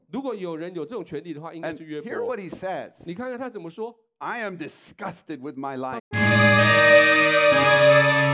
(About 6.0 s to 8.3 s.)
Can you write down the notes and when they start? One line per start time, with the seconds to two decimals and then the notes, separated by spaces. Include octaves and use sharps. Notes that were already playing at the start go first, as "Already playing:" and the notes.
6.13 A2 G#3 G#4 D5 D#6
6.58 D#4 A#4 D#5
7.52 C#4 G#4 G#5
7.88 A4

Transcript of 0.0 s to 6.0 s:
如果有人有这种权利的话，应该是约伯 hear what。he says. 你看看他怎么说？I am disgusted with my 他 life.